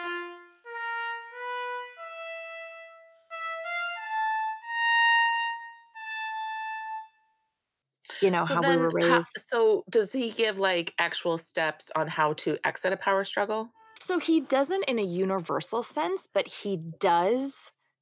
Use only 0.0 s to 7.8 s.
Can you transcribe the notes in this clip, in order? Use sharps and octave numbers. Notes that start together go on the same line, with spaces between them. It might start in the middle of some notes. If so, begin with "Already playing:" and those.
Already playing: F4
A#4
B4
E5
E5
F5
A5
A#5
A5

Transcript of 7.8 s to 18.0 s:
you know so how we were how- raised. so does he give like actual steps on how to exit a power struggle? So he doesn't in a universal sense but he does